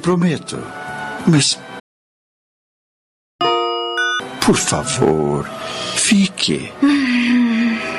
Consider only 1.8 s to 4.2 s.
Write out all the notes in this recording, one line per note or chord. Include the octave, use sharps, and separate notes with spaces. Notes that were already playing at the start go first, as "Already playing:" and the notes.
F4 A#4 D#6
F#6